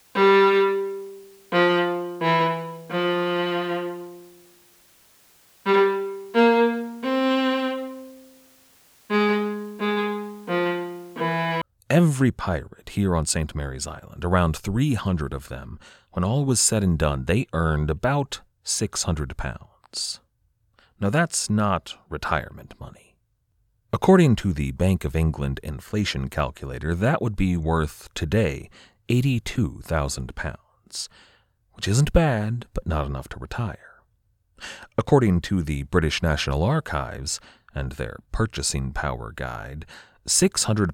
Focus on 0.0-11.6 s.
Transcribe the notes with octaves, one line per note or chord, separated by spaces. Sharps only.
G3
F3
E3
F3
G3
A#3
C4
G#3
G#3
F3
E3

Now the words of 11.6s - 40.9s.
every pirate here on St. Mary's Island, around 300 of them, when all was said and done, they earned about 600 pounds. Now that's not retirement money. According to the Bank of England inflation calculator, that would be worth today 82,000 pounds which isn't bad, but not enough to retire. According to the British National Archives and their purchasing power guide, 600